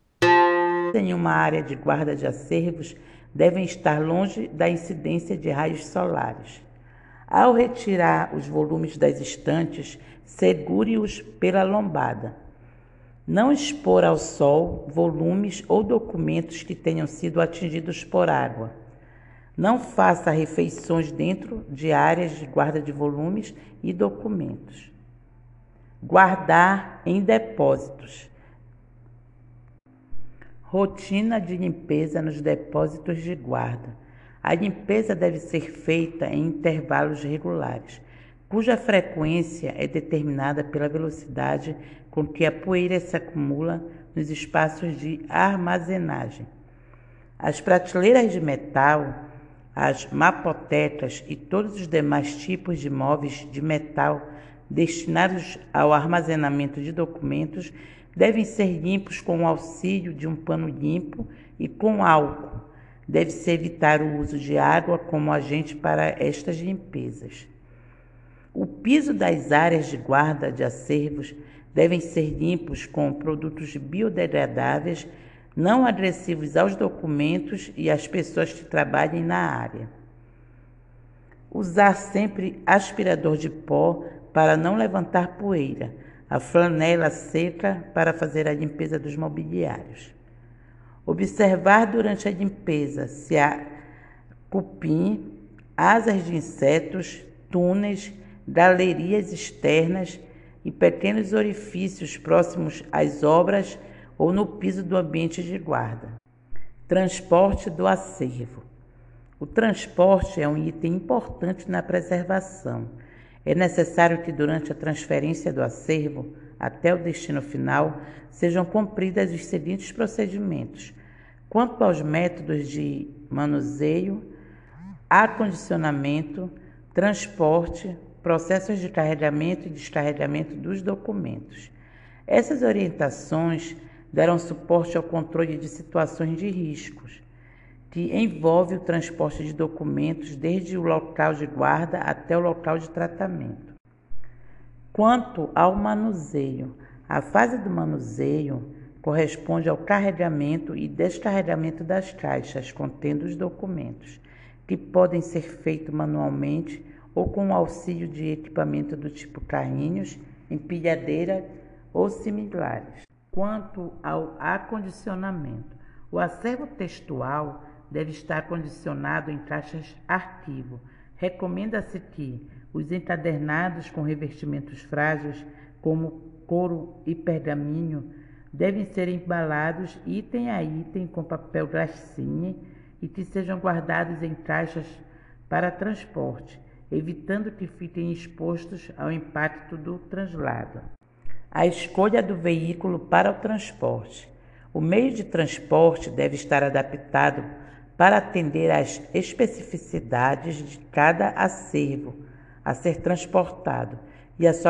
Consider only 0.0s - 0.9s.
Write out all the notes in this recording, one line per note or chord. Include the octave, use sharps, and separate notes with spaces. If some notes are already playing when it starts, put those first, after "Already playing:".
F3